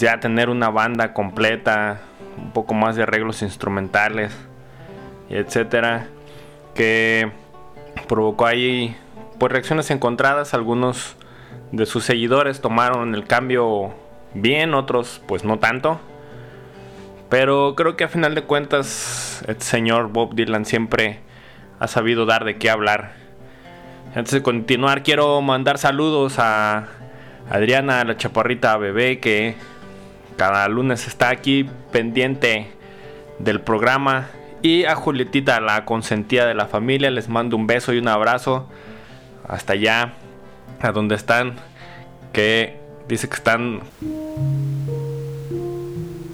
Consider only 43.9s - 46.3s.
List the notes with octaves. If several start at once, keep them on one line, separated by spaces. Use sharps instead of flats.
D#4
C#3
A#4
F4
E3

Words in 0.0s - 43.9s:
ya tener una banda completa, un poco más de arreglos instrumentales, etcétera. que provocó ahí pues reacciones encontradas. Algunos de sus seguidores tomaron el cambio bien, otros pues no tanto. Pero creo que a final de cuentas el señor Bob Dylan siempre ha sabido dar de qué hablar. Antes de continuar quiero mandar saludos a Adriana, la chaparrita bebé que cada lunes está aquí pendiente del programa. Y a Julietita, la consentida de la familia, les mando un beso y un abrazo hasta allá, a donde están, que dice que están